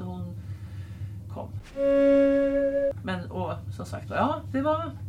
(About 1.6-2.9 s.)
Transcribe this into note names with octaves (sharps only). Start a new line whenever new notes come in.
C#4 C#5